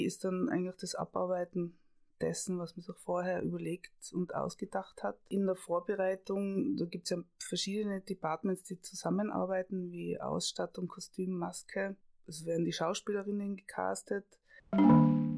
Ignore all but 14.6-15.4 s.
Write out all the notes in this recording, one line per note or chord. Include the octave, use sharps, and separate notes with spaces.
G3
D4
A#3
D#3